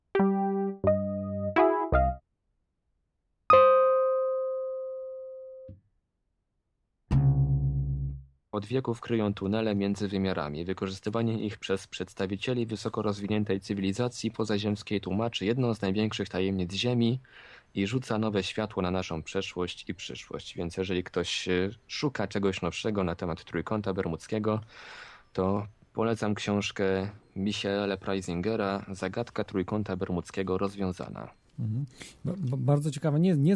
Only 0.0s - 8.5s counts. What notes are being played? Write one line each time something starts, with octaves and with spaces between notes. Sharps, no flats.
G3 G4
G2 D#5
E4 F#4 G#4
C2 D#5 F5
C5 D#6
C2 C#3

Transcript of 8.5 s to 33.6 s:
od wieków kryją tunele między wymiarami. Wykorzystywanie ich przez przedstawicieli wysoko rozwiniętej cywilizacji pozaziemskiej tłumaczy jedną z największych tajemnic Ziemi i rzuca nowe światło na naszą przeszłość i przyszłość. Więc jeżeli ktoś e, szuka czegoś nowszego na temat Trójkąta Bermudzkiego, to polecam książkę Michaela Preisingera Zagadka Trójkąta Bermudzkiego rozwiązana. Mhm. Ba- ba- Bardzo ciekawe, nie, nie